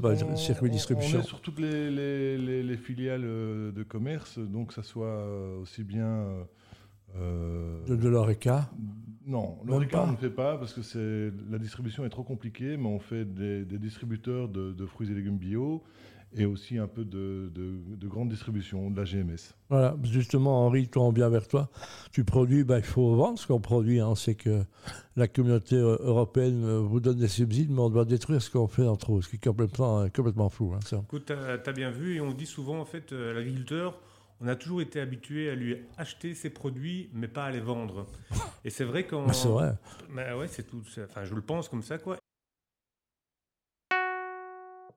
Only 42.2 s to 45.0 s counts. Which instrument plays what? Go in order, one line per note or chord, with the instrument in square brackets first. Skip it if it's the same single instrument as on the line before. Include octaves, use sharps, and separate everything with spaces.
[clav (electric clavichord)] F#4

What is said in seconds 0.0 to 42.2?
par le circuit distribution On est sur toutes les, les, les, filiales de commerce, donc ça soit aussi bien euh, de, de l'ORECA Non, l'ORECA on ne fait pas parce que c'est la distribution est trop compliquée, mais on fait des, distributeurs de, fruits et légumes bio et aussi un peu de, de, grande distribution, de la GMS. Voilà, justement, Henri, on vient vers toi. Tu produis, bah, il faut vendre ce qu'on produit. Hein. C'est que la communauté euh, européenne euh, vous donne des subsides, mais on doit détruire ce qu'on fait entre eux, ce qui est complètement, complètement flou. Hein, ça. Écoute, tu as, bien vu, et on dit souvent, en fait, l'agriculteur, on a toujours été habitué à lui acheter ses produits, mais pas à les vendre. Et c'est vrai qu'en. c'est vrai. ouais, c'est tout. Enfin, je le pense comme ça, quoi.